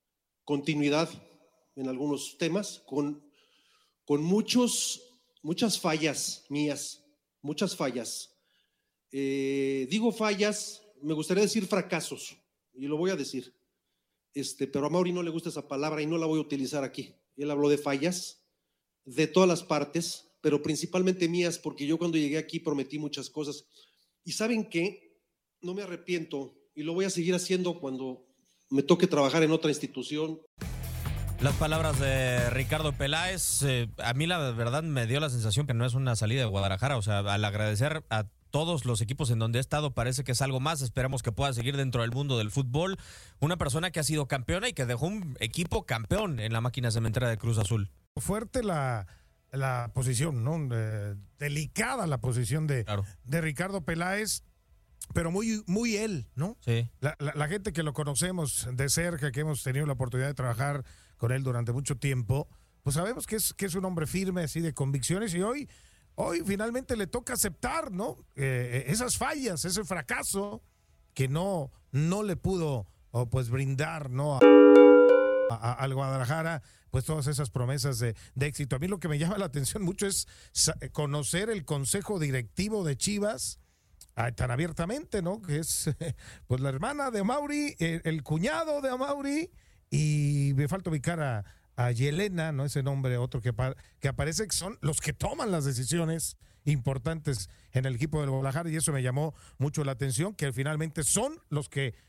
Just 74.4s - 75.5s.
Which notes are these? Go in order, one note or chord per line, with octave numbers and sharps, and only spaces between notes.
D4 G#4 B4
B4
C5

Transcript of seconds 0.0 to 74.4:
continuidad en algunos temas, con, con muchos, muchas fallas mías, muchas fallas. Eh, digo fallas, me gustaría decir fracasos, y lo voy a decir. Este, pero a Mauri no le gusta esa palabra y no la voy a utilizar aquí. Él habló de fallas de todas las partes, pero principalmente mías, porque yo cuando llegué aquí prometí muchas cosas. Y saben qué, no me arrepiento y lo voy a seguir haciendo cuando me toque trabajar en otra institución. Las palabras de Ricardo Peláez, eh, a mí la verdad me dio la sensación que no es una salida de Guadalajara, o sea, al agradecer a todos los equipos en donde he estado parece que es algo más, esperamos que pueda seguir dentro del mundo del fútbol, una persona que ha sido campeona y que dejó un equipo campeón en la máquina cementera de Cruz Azul. fuerte la, la posición, ¿no? Eh, delicada la posición de, de Ricardo Peláez, pero muy, muy él, ¿no? Sí. La, la- la gente que lo conocemos de cerca, que hemos tenido la oportunidad de trabajar con él durante mucho tiempo, pues sabemos que es, que es un hombre firme, así de convicciones, y hoy, hoy finalmente le toca aceptar, ¿no? Eh, esas fallas, ese fracaso que no, no le pudo o pues brindar ¿no?